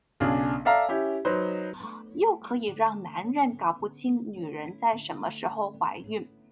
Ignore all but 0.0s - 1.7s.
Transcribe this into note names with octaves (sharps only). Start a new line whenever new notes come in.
B1 C#3 D4 G#4
A4 D5 E5 F5 A#5
C#4 E4 G4
F#3 D#4 B4 C5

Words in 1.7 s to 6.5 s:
又可以让男人搞不清女人在什么时候怀孕，